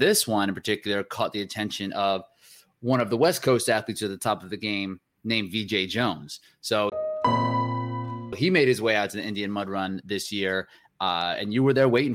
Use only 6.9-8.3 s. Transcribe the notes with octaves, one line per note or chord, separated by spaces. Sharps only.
D#5
A#2 C4 B5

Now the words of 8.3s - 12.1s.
he made his way out to the indian mud run this year uh, and you were there waiting